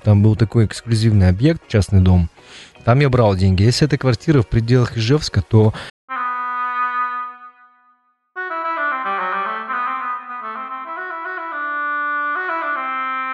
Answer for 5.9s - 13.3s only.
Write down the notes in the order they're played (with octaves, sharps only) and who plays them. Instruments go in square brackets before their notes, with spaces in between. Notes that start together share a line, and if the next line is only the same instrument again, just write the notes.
[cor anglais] C4
B3
F#4
E4
E4
D4
C4
G3
F#3
G3
A3
C4
B3
C4
B3
B3
A3
C4
C4
E4
F#4
E4
F#4
E4
D4
F#4
E4
D4
C4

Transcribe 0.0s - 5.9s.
Там был такой эксклюзивный объект, частный дом. Там я брал деньги. Если это квартира в пределах Ижевска, то